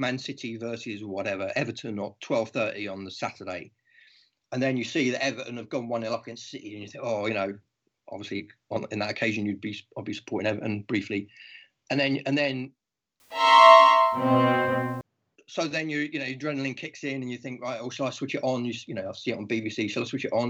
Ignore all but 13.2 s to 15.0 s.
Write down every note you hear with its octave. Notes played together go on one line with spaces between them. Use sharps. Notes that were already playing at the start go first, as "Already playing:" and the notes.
E5 A#5 C6 C#6
B2 C4